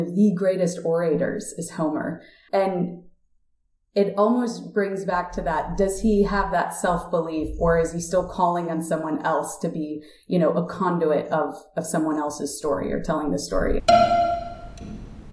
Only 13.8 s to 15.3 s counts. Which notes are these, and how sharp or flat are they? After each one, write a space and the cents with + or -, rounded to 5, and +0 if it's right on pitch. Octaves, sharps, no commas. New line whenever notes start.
F5 -20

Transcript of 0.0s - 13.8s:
of the greatest orators is Homer. And it almost brings back to that. Does he have that self belief or is he still calling on someone else to be, you know, a conduit of, of someone else's story or telling the story?